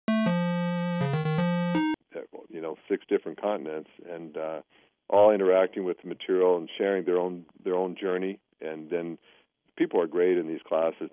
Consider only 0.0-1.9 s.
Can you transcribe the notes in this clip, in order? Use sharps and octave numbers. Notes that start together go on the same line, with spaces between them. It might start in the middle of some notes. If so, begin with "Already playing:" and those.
A3
F3
C#3
D#3
D#3
F3
D#4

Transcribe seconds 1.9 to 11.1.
uh, you know six different continents and uh, all interacting with the material and sharing their own their own journey. And then people are great in these classes.